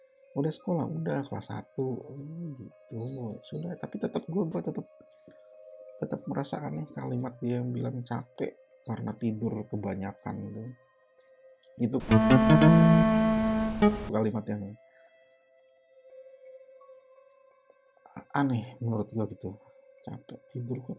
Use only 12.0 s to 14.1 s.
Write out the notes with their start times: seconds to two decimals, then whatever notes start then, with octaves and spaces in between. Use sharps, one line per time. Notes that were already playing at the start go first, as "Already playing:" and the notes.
12.10 A2 A3
12.30 C3
12.50 D#3
12.61 D#3
12.68 E3
13.82 G#3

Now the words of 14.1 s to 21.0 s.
kalimat yang aneh menurut gue gitu. Capek tidur kok